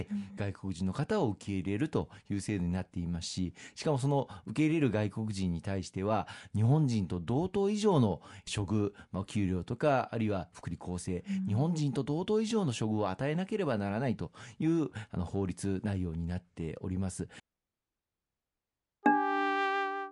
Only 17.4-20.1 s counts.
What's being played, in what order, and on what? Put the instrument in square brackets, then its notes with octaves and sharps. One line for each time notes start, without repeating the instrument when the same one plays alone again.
[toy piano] D4 [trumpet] G4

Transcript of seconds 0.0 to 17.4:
外国人の方を受け入れるという制度になっていますし、しかもその受け入れる外国人に対しては、日本人と同等以上の処遇、まあ、給料とか、あるいは福利厚生、日本人と同等以上の処遇を与えなければならないというあの法律内容になっております。